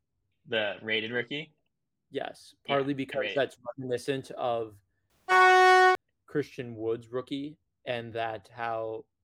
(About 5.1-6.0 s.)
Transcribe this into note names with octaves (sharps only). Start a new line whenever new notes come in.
F#4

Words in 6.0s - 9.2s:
Christian Wood's rookie, and that how